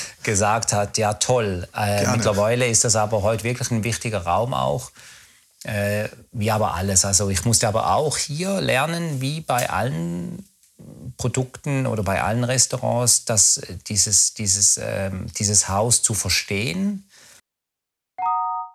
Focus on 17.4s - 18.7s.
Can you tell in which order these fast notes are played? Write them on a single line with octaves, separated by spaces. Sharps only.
F#5 A#5 D#6